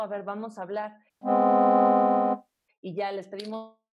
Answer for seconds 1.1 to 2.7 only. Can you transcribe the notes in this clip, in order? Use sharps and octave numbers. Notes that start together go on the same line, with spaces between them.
G#3 B3 C4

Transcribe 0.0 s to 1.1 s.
A ver, vamos a hablar.